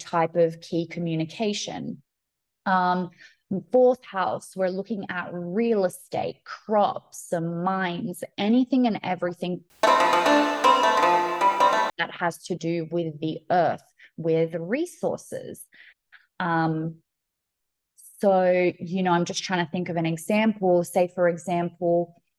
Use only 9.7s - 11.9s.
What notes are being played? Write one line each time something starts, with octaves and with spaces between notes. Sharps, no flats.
A3
G3 C4
F3
F3
A3 D4
G3 C4
A3
D3
F3
G3
G3 C4
A3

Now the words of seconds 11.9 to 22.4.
that has to do with the earth, with resources. Um, so, you know, I'm just trying to think of an example. Say, for example,